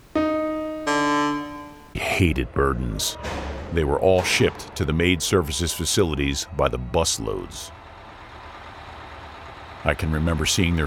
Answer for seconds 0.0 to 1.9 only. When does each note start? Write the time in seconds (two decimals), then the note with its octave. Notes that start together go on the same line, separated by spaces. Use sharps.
0.15 D#4
0.87 D3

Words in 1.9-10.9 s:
hated burdens. They were all shipped to the maid services facilities by the busloads. I can remember seeing their